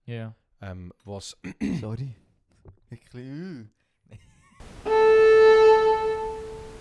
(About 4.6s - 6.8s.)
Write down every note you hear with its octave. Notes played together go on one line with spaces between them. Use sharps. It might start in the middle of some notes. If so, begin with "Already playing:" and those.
A4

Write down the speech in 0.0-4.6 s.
Ja. Ähm, was Sorry. Wirklich.